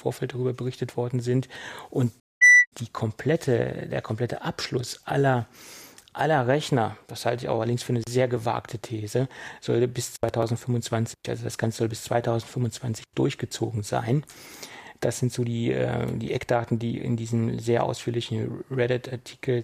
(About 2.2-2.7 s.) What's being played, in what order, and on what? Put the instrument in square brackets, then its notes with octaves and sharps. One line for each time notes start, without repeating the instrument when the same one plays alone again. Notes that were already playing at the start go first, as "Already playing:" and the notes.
[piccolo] B6